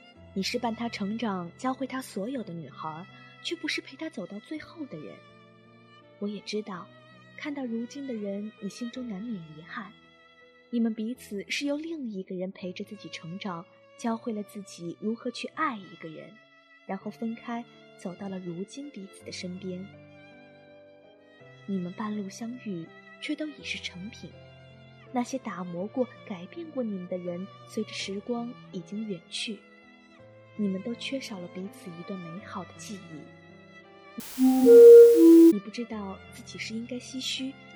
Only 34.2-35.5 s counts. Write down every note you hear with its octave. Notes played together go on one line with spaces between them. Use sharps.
C4
A#4
E4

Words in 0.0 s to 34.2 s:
你是伴他成长、教会他所有的女孩，却不是陪他走到最后的人。我也知道，看到如今的人，你心中难免遗憾。你们彼此是由另一个人陪着自己成长，教会了自己如何去爱一个人，然后分开。走到了如今彼此的身边，你们半路相遇，却都已是成品。那些打磨过、改变过你们的人，随着时光已经远去。你们都缺少了彼此一段美好的记忆。